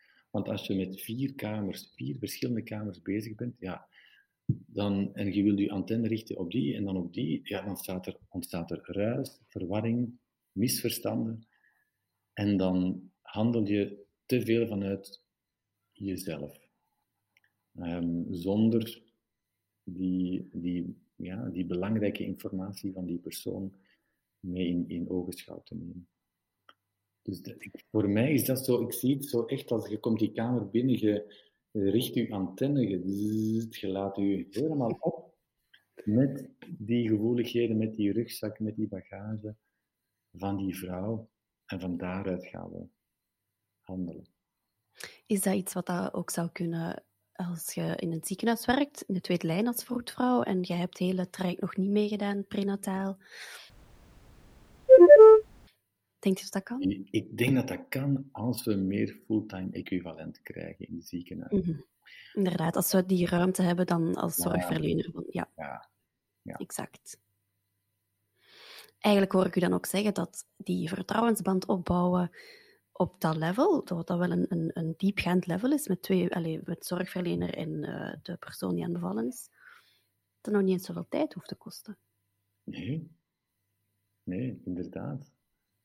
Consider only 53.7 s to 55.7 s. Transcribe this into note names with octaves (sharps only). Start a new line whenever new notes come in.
C5
F4
D5
A4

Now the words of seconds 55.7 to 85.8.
Denk je dat dat kan? Ik denk dat dat kan als we meer fulltime equivalent krijgen in het ziekenhuis. Mm Inderdaad, als we die ruimte hebben dan als zorgverlener. Ja. ja. ja. exact eigenlijk hoor ik u dan ook zeggen dat die vertrouwensband opbouwen op dat level, dat dat wel een, een, een diepgaand level is met, twee, allez, met zorgverlener en uh, de persoon die aan bevallen is, dat nog niet eens zoveel tijd hoeft te kosten. Nee, nee, inderdaad.